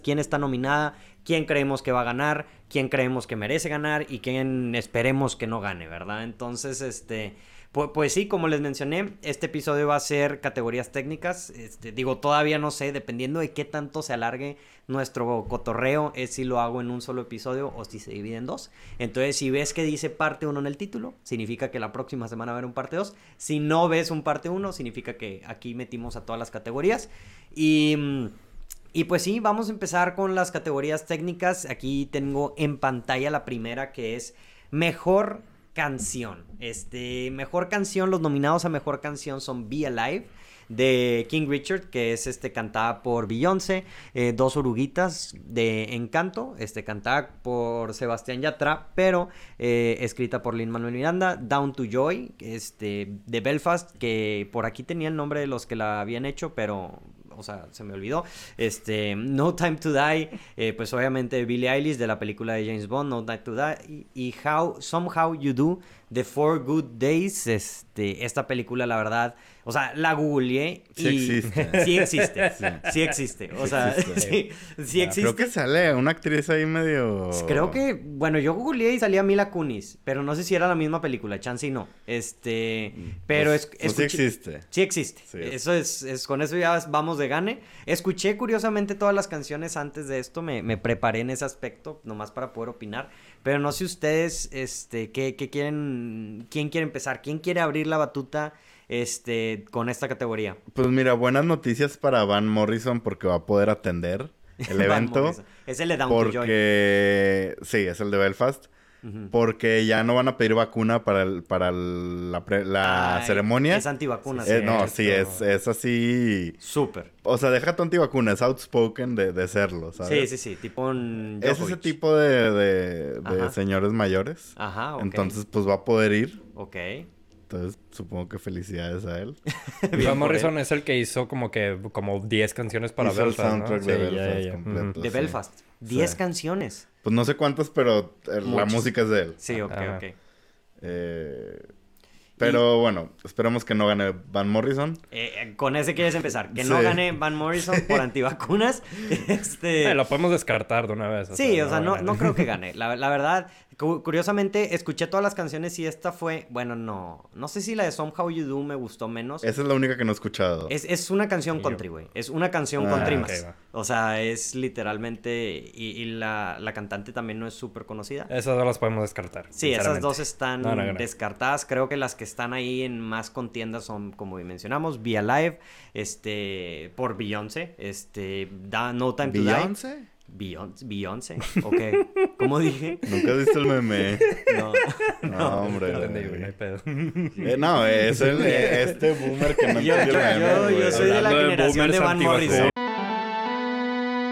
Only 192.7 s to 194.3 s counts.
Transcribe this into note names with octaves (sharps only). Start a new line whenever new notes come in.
B3
A3
G3
A3
B3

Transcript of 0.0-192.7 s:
quién está nominada, quién creemos que va a ganar, quién creemos que merece ganar y quién esperemos que no gane, ¿verdad? Entonces, este... Pues, sí, como les mencioné, este episodio va a ser categorías técnicas. Este, digo, todavía no sé, dependiendo de qué tanto se alargue nuestro cotorreo, es si lo hago en un solo episodio o si se divide en dos. Entonces, si ves que dice parte 1 en el título, significa que la próxima semana va a haber un parte 2. Si no ves un parte 1, significa que aquí metimos a todas las categorías. Y... Y pues sí, vamos a empezar con las categorías técnicas. Aquí tengo en pantalla la primera que es mejor canción. Este, mejor canción, los nominados a mejor canción son Be Alive de King Richard, que es este cantada por Beyoncé, eh, Dos oruguitas de Encanto, este cantada por Sebastián Yatra, pero eh, escrita por Lin Manuel Miranda, Down to Joy, este de Belfast, que por aquí tenía el nombre de los que la habían hecho, pero o sea, se me olvidó. Este, No Time to Die, eh, pues obviamente Billie Eilish de la película de James Bond, No Time to Die, y, y How, Somehow You Do, The Four Good Days, este, esta película, la verdad, o sea, la googleé y... Sí existe. Sí existe, sí, existe, o sea, sí, sí, existe. Creo que sale una actriz ahí medio... Creo que, bueno, yo googleé y salía Mila Kunis, pero no sé si era la misma película, chance y no, este, pero pues, es... Pues sí existe. Sí existe, eso es, es, con eso ya vamos de gane. Escuché curiosamente todas las canciones antes de esto, me, me preparé en ese aspecto, nomás para poder opinar, pero no sé ustedes, este, qué, qué quieren, quién quiere empezar, quién quiere abrir la batuta este, con esta categoría. Pues mira, buenas noticias para Van Morrison porque va a poder atender el evento. es el de Down Porque sí, es el de Belfast. Porque ya no van a pedir vacuna para, el, para la, la ceremonia. Es antivacuna. Eh, no, sí, es, es así... Súper. O sea, deja tu antivacuna, es outspoken de, de serlo, ¿sabes? Sí, sí, sí, tipo un... Es ese tipo de, de, de señores mayores. Ajá, ok. Entonces, pues va a poder ir. Ok. Entonces, supongo que felicidades a él. Van Morrison es el que hizo como que como 10 canciones para hizo Belfast, el soundtrack ¿no? de Sí, Belfast completo. De sí. Belfast. 10 Sí. canciones. Pues no sé cuántas, pero la música es de él. Sí, ok, Ajá. ok. Eh, pero bueno, esperemos que no gane Van Morrison. Eh, eh, con ese quieres empezar. Que no gane Van Morrison por antivacunas. Este... Eh, lo podemos descartar de una vez. Sí, o sea, no, creo que gane. La, la verdad, curiosamente, escuché todas las canciones y esta fue, bueno, no, no sé si la de Somehow You Do me gustó menos. Esa es la única que no he escuchado. Es, es una canción country, güey. Es una canción Ah, country más. va. O sea, es literalmente. Y, y la, la cantante también no es súper conocida. Esas dos las podemos descartar. Sí, esas dos están No, no, no. descartadas. Creo que las que están ahí en más contiendas son, como mencionamos, Be Alive, este, por Beyoncé, este, da No Time to Die. ¿Beyoncé? Beyoncé, Beyoncé, ok. ¿Cómo dije? Nunca has visto el meme. No. No, hombre. No hay pedo. Eh, no, es el, este boomer que no Yo- entendió el yo- meme, yo- soy de la de generación de boomers Van Morrison.